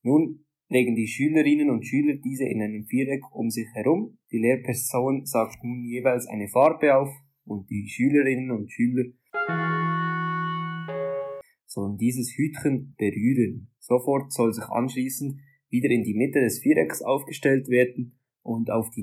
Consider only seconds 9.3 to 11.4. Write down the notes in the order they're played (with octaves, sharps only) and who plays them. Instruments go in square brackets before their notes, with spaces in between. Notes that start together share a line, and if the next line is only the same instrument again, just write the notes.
[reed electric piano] G#4 [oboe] F5
[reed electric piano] E3 A6 [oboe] F#4
[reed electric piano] G#4 C#5